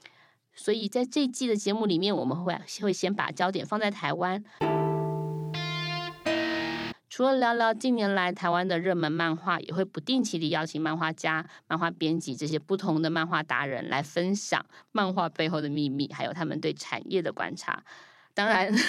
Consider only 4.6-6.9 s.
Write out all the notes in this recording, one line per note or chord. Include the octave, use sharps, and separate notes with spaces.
D#3 E4 G4 A4
F4
A#2 D#4 E4 D#5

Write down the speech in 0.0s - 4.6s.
所以在这一季的节目里面，我们会会先把焦点放在台湾，